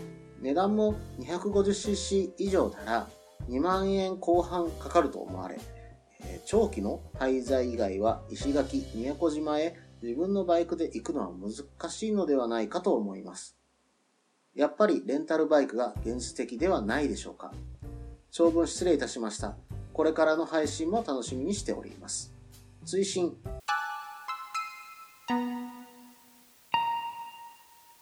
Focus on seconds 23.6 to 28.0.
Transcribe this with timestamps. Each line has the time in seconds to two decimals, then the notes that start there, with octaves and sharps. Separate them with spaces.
23.68 G#5 A5 D6 E6 F#6
24.28 C6 E6
24.55 E6 C7 D#7
25.28 B3 A#5
26.74 A#5